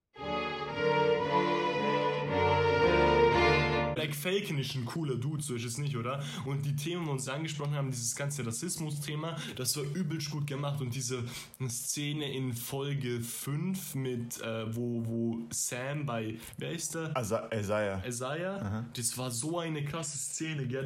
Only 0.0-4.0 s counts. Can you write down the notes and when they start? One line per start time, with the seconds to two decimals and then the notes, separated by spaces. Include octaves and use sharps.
0.19 D#2 D3 F#3 D4 G#4
0.72 F2 D3 F#3 A#4
1.24 D3 F#3 D4 F4 B4
1.77 D3 G#3 D4
2.28 F#2 D3 F#3 D4 A#4
2.81 D2 D3 F3 B3
3.33 D#2 D3 G#3 D4 F4